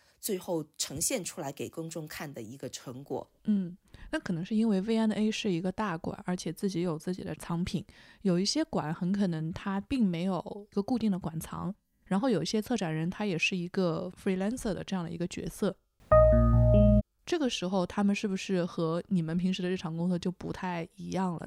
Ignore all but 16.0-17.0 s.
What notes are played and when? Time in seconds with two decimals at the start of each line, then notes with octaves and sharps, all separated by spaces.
16.11 A#1 D#5
16.32 A#2
16.53 A#1
16.74 G#3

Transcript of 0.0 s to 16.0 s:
最后呈现出来给公众看的一个成果。嗯，那可能是因为 V&A 是一个大馆，而且自己有自己的藏品，有一些馆很可能它并没有一个固定的馆藏。然后有一些策展人，他也是一个 freelancer 的这样的一个角色，